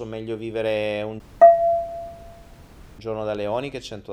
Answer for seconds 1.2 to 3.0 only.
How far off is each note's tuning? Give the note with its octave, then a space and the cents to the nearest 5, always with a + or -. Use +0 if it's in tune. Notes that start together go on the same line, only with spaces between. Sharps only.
E5 +45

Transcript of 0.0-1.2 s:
meglio vivere un